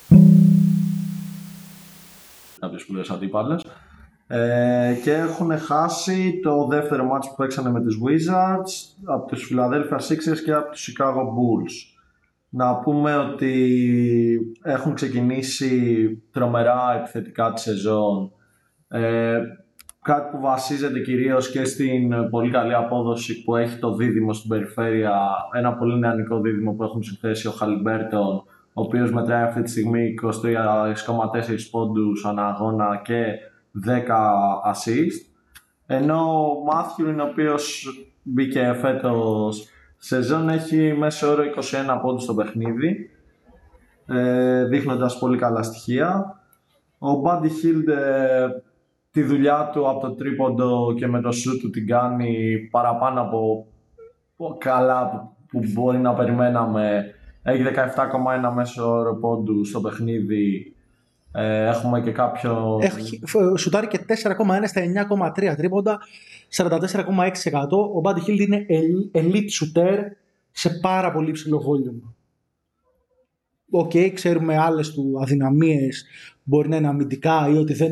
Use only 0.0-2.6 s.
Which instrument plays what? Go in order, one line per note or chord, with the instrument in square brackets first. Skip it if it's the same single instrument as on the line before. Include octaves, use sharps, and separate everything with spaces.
[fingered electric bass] E3 G3